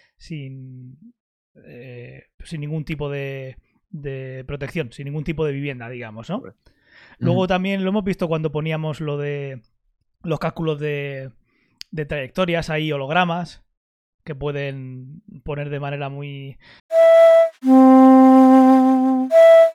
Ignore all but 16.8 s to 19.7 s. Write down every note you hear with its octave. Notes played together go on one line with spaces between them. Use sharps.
E5
C4
E5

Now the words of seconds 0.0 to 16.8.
sin, eh, sin ningún tipo de, de protección, sin ningún tipo de vivienda, digamos, ¿no? Luego también lo hemos visto cuando poníamos lo de los cálculos de, de trayectorias, hay hologramas. que pueden poner de manera muy,